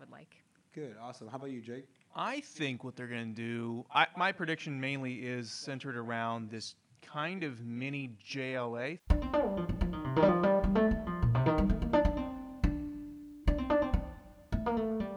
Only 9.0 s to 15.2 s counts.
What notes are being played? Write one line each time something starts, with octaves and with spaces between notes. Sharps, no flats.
D4
C4
D4
G3
F3
F3
F3
D#3
C3
D#3
G3
F3
G3
G3
A3
A3
F3
A#2
C3
D#3
G3
A3
A#3
D4
D4
C4
D4
D4
C4
D4
C4
C4
A3
A#3
A3
G3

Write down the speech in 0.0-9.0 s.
would like. Good. Awesome. How about you, Jake? I think what they're going to do, I, my prediction mainly is centered around this kind of mini JLA